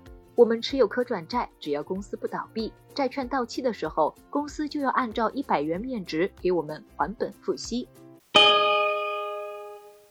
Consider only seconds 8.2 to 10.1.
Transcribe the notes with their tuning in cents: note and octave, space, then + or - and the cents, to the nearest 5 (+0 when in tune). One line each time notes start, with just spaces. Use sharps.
G#4 +0 D#5 -25